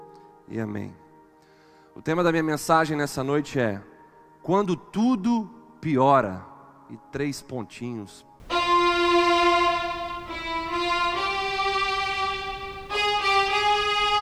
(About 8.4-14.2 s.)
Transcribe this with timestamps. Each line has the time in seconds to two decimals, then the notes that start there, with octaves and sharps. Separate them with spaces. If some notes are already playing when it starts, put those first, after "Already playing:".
8.51 F4
10.28 E4
10.72 F4
11.17 G4
12.92 G#4
13.22 G4
13.52 G#4